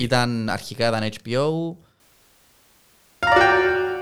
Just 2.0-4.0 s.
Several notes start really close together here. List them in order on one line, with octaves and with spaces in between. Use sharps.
F5 A#5 D5 F#4 G5